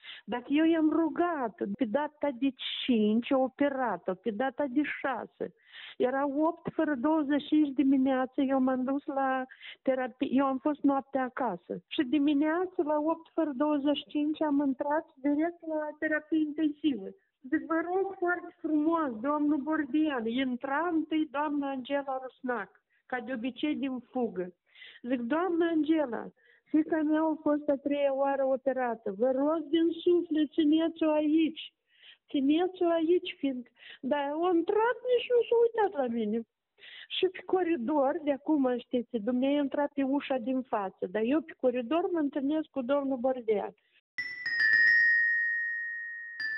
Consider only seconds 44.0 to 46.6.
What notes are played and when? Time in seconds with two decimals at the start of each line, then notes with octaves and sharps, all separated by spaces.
44.18 B6
44.46 A#6
44.60 A6
44.73 A#6
44.87 B6
46.40 A6